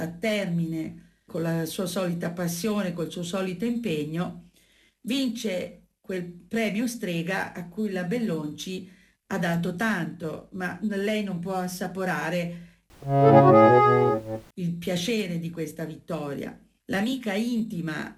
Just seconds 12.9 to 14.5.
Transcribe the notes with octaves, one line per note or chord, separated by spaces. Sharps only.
C#3
A2 A4
G#4
A2 F#4
G#4
B2
B2
A2
A2